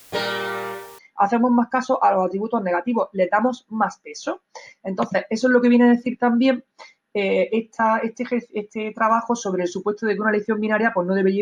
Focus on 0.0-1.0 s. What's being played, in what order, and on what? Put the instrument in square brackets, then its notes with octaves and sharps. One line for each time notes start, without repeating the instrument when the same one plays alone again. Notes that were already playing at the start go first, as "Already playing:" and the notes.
[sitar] A#2 G3 A#4